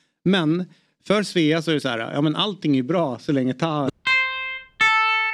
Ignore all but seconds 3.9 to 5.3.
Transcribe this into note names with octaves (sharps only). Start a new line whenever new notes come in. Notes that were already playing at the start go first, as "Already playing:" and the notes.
C5
A4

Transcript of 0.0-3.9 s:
Men för Svea så är det så här, ja men allting är bra så länge Taha